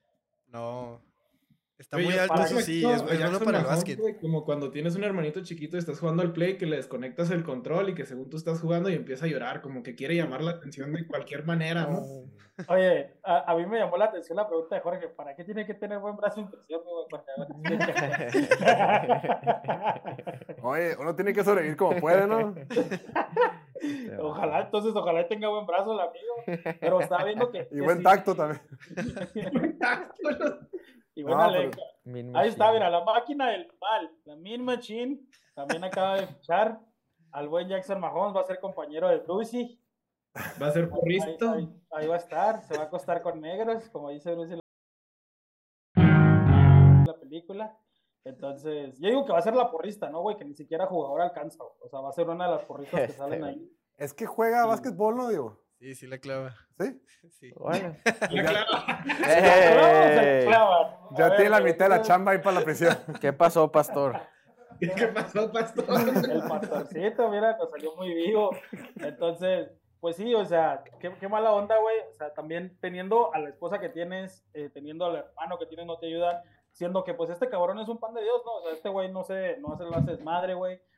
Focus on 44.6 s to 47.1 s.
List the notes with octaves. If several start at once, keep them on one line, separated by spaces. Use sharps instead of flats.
G#2 D#3 F#3
F#1 C#3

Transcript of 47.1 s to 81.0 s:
la película. Entonces, yo digo que va a ser la porrista, ¿no, güey? Que ni siquiera jugador alcanza. O sea, va a ser una de las porristas que Este, salen ahí. Es que juega básquetbol, ¿no, Diego? Sí, sí la clava. ¿Sí? Sí. Bueno. Ya, claro. ¡Ey! Se clavan. A Ya ver, tiene la mitad de la chamba ahí para la prisión. ¿Qué pasó, pastor? ¿Qué pasó, pastor? El pastorcito, mira, nos salió muy vivo. Entonces, pues sí, o sea, qué, qué mala onda, güey. O sea, también teniendo a la esposa que tienes, eh, teniendo al hermano que tienes, no te ayuda. Siendo que, pues, este cabrón es un pan de Dios, ¿no? O sea, este güey no se, no se lo hace desmadre, güey.